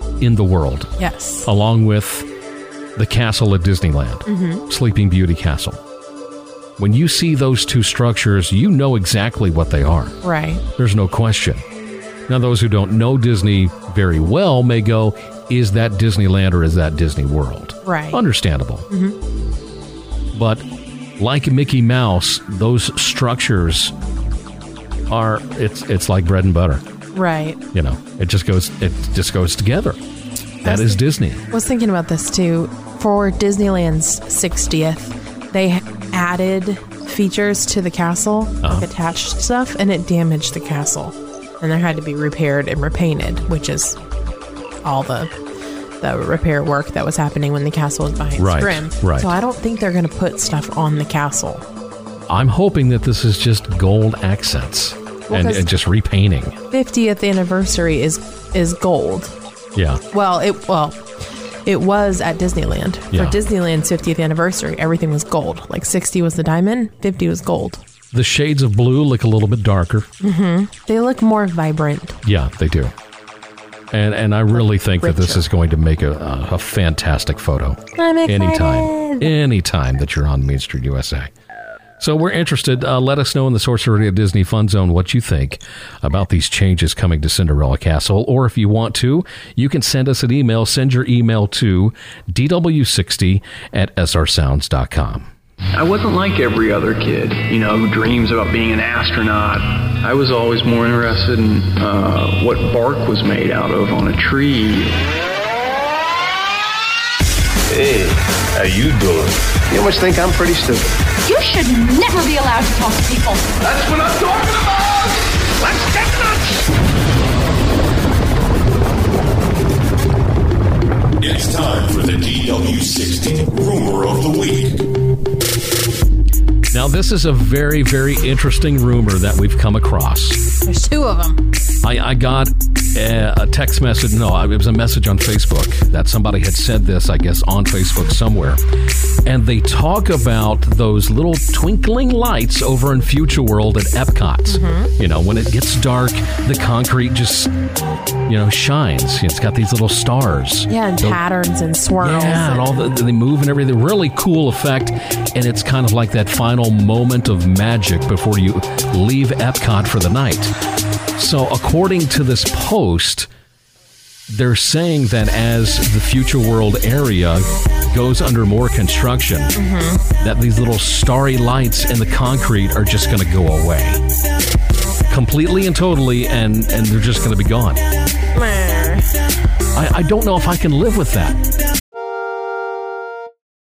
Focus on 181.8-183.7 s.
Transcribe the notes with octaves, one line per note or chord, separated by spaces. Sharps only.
G4 A#4 F5